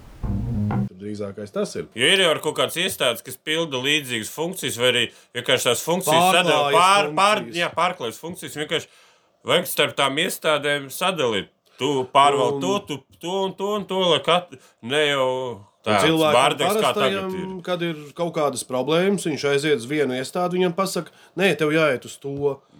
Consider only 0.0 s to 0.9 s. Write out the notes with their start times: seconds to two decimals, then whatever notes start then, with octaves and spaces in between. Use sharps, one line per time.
0.23 A#1 G2
0.43 B1 A#2
0.54 G#2
0.72 B2 G3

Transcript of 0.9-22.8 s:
Tur drīzākais tas ir. Jo ir jau kaut kādas iestādes, kas pilda līdzīgas funkcijas, vai arī vienkārši tās funkcijas sadalīt pār, pār, funkcijas. jā, pārklājas funkcijas. Vienkārši vajag starp tām iestādēm sadalīt. Tu pārvaldi to, tu, to un to un to, lai katru ne jau tāds bārdeks kā tagad ir. kad ir kaut kādas problēmas, viņš aiziet uz vienu iestādi, viņam pasaka, nē, tev jāiet uz to.